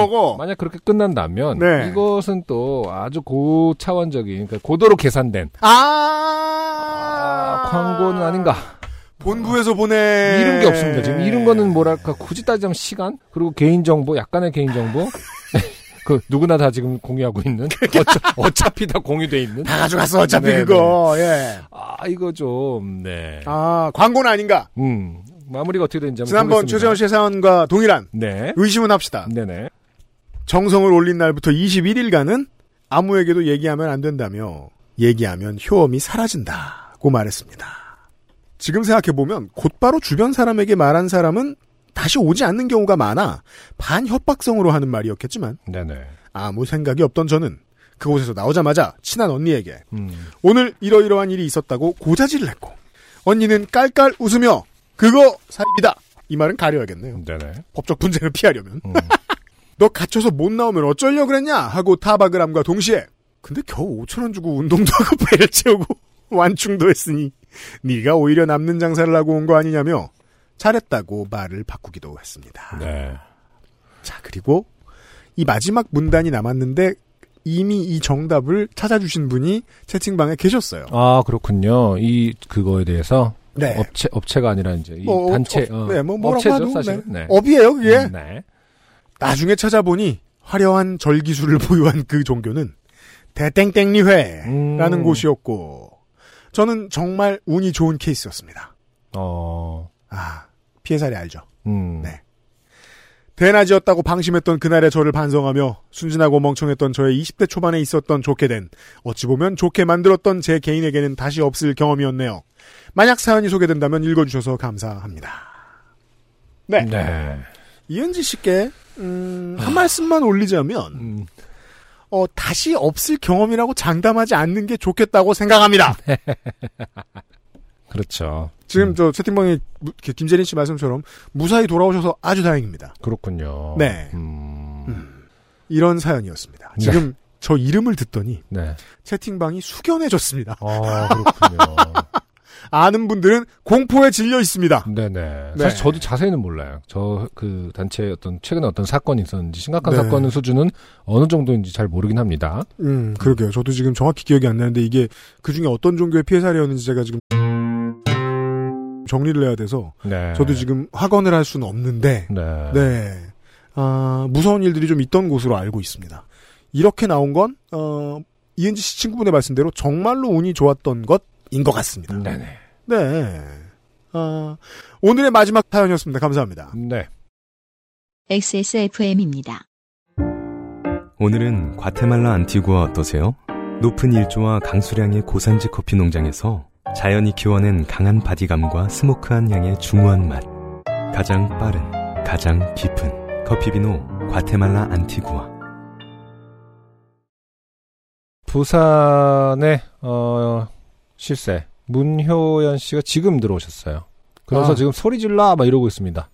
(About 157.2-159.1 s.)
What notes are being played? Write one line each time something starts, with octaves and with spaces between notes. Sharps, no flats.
A#2
D3
C3